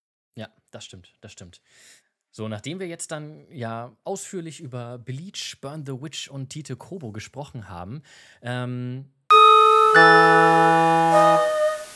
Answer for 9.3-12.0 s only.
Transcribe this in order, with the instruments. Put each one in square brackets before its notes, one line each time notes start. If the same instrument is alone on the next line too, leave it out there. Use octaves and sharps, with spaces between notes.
[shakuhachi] A4 [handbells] D#6
[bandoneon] E3 [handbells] F#6 A6
[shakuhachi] D#5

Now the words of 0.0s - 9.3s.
Ja, das stimmt, das stimmt. So, nachdem wir jetzt dann ja ausführlich über Bleach, Burn the Witch und Tite Kobo gesprochen haben, ähm,